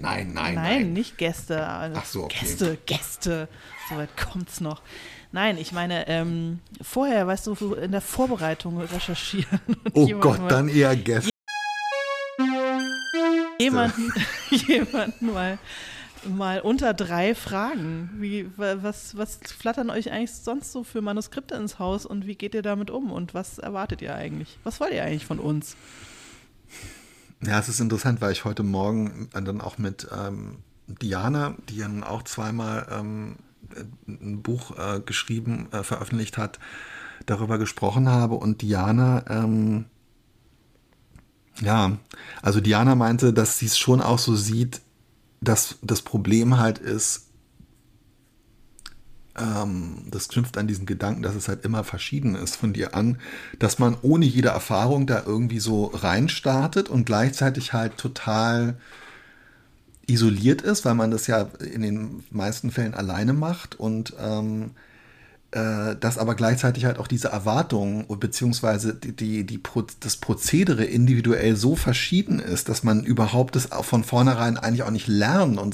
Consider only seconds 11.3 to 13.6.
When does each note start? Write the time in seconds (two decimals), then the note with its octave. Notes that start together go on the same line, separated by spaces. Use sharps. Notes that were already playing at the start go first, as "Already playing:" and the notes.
11.48 G#5
11.92 C#5
12.38 C4
12.78 G6
13.13 E4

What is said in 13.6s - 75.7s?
Jemanden, jemanden mal, mal unter drei Fragen. Wie, was, was flattern euch eigentlich sonst so für Manuskripte ins Haus und wie geht ihr damit um und was erwartet ihr eigentlich? Was wollt ihr eigentlich von uns? Ja, es ist interessant, weil ich heute Morgen dann auch mit ähm, Diana, die ja nun auch zweimal ähm, ein Buch äh, geschrieben, äh, veröffentlicht hat, darüber gesprochen habe. Und Diana, ähm, ja, also Diana meinte, dass sie es schon auch so sieht, dass das Problem halt ist, ähm, das knüpft an diesen Gedanken, dass es halt immer verschieden ist von dir an, dass man ohne jede Erfahrung da irgendwie so reinstartet und gleichzeitig halt total isoliert ist, weil man das ja in den meisten Fällen alleine macht und ähm, äh, dass aber gleichzeitig halt auch diese Erwartungen beziehungsweise die, die, die Pro das Prozedere individuell so verschieden ist, dass man überhaupt das von vornherein eigentlich auch nicht lernen und